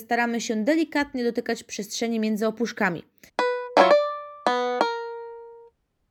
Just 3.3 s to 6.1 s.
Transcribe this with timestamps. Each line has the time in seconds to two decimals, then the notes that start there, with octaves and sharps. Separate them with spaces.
3.39 B4
3.77 F#3 A3 E4 F4 C#5
3.91 D5
4.47 B3
4.81 A#4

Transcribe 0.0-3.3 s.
staramy się delikatnie dotykać przestrzeni między opuszkami.